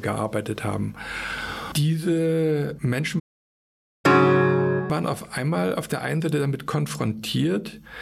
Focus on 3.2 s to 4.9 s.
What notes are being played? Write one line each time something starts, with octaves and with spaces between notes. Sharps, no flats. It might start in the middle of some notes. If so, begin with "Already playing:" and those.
G#2 C#3 F#3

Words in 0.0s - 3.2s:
gearbeitet haben. Diese Menschen